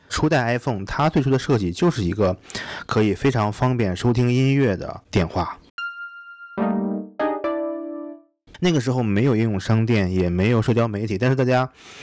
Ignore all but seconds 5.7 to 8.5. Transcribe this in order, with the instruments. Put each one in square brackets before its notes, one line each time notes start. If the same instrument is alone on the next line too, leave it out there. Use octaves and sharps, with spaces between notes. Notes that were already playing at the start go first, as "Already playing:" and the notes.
[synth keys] F6
G3 A3 A#3 D#4
D4 D#4 G4 G#4 D#5
D4 E4 D5